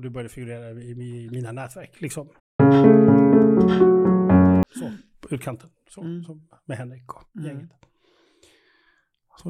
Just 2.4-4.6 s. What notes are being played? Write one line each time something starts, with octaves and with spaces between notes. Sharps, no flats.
C#3
A3
C#3
A3
F#3
F#4
F#3
F#2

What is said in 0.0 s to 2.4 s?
du började figurera i, i mina nätverk, liksom,